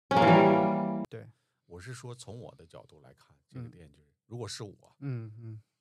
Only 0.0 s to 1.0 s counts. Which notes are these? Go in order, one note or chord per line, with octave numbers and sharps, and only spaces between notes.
C#4
A#3
E3
G3